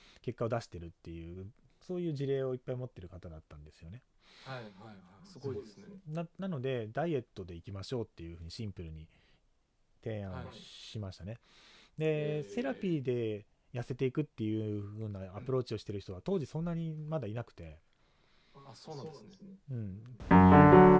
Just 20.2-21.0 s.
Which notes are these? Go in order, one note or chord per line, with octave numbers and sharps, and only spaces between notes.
F#2
D3
F#3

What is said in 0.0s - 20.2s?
結果を出してるっていうそういう事例をいっぱい持ってる方だったんですよね。はいはいはい。すごいですね。ななのでダイエットでいきましょうっていうふうにシンプルに提案はいしましたね。で、えー。セラピーで痩せていくっていう風なアプローチをしてる人は当時そんなにまだいなくて。あそうなんですね。うん、